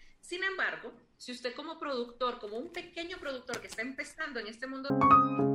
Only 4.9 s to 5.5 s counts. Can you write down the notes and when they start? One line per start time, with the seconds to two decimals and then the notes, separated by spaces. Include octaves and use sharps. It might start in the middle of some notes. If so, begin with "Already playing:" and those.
Already playing: C#3 G#3 C4
5.01 C#6
5.11 D#6
5.39 C#3 G#3